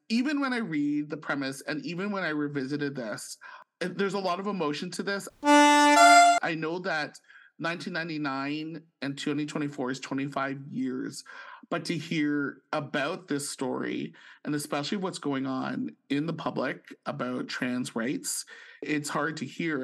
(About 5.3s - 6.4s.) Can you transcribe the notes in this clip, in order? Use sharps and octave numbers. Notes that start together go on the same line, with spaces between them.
D4
F5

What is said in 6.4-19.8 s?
I know that 1999 and 2024 is 25 years, but to hear about this story and especially what's going on in the public about trans rights, it's hard to hear.